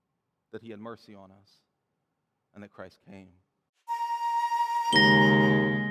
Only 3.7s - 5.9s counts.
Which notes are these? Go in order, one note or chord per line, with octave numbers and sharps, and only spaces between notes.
A#5
D#2 C#3 G#3 A#6 G7